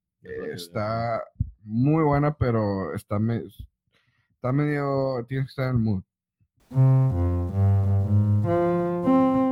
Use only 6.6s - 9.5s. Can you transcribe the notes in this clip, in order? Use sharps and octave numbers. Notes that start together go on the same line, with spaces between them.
C3
F2
G2
G#2
F3
C4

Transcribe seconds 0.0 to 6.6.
eh, está muy buena, pero está, me- está medio. Tienes que estar en el mood.